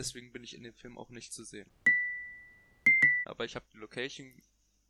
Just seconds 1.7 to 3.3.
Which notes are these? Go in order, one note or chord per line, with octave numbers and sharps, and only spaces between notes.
B6
C7
B6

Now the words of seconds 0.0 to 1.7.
deswegen bin ich in dem Film auch nicht zu sehen.